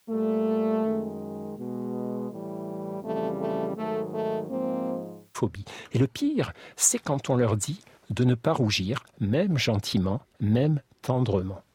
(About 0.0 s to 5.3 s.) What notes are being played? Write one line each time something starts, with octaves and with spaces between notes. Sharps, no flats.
A#2 G3 A3
F#2 D#3 G#3
B2 G#3
A2 E3 G3
F2 C#3 E3 G3 A3
A3
G#2 D#3 F#3 A3
A3
G#2 F3 G#3 A#3 C4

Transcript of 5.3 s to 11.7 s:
Et le pire, c'est quand on leur dit de ne pas rougir, même gentiment, même tendrement.